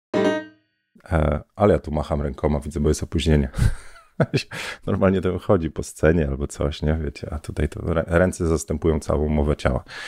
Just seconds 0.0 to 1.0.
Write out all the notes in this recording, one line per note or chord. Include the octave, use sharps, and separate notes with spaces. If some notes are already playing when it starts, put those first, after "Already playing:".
A2 G3 D#4
D#4